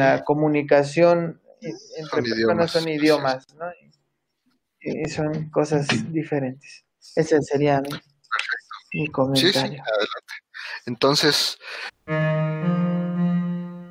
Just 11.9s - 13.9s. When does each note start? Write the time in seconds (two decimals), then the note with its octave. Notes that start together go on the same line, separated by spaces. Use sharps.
12.08 D#3
12.62 F3
13.16 F3